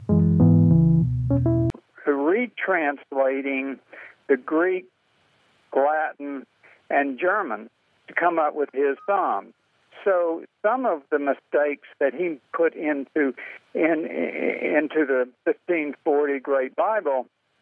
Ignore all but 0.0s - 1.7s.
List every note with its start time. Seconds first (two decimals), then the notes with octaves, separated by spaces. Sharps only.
0.09 F#2 E3 G#3
0.40 G#2 E3 B3
0.70 C#2 C#3 E3
1.01 C#2 B2
1.31 E2 B2 C#4
1.46 E4